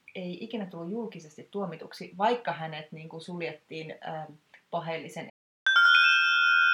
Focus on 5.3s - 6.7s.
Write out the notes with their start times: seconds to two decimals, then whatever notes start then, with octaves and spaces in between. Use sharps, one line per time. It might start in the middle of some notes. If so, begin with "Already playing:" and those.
5.66 G6
5.76 F6
5.85 F#6
5.95 D#7
6.04 E7